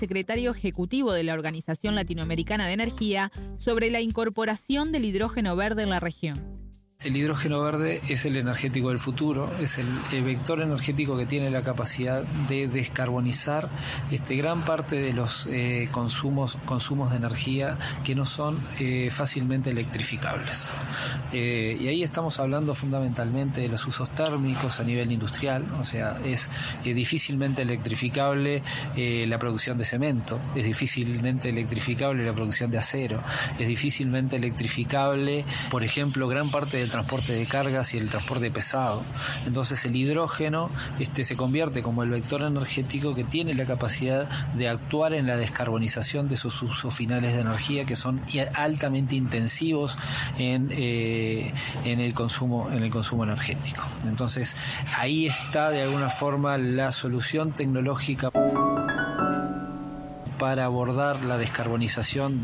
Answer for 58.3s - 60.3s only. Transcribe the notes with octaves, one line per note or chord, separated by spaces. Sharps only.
C#3 G#3 B3 D4 E5
C#6
E6
G#6
F#6
C#3 F#3 B3 D4 E6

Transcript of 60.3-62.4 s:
para abordar la descarbonización